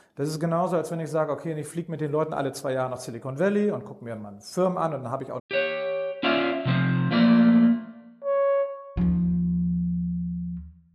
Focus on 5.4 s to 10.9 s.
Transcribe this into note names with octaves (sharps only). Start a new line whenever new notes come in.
G4 C#5
C#4 F4 D5 E5 F5
C3 F3 C4
F3 A3 A#3 D5
C#5
D#2 F3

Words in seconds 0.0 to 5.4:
Das ist genauso, als wenn ich sage, okay, ich fliege mit den Leuten alle zwei Jahre nach Silicon Valley und gucke mir meine Firmen an und dann habe ich auch